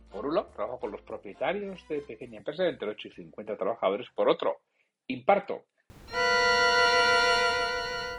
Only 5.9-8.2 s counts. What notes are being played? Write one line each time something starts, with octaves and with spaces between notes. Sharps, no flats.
A#4 B4 F5 F6 F#6